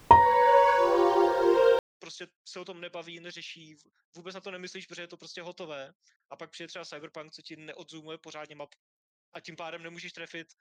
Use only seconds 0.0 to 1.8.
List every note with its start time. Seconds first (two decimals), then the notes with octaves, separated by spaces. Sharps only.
0.11 B4 C#5 A#5
0.74 F4 G4
1.13 A#4 C5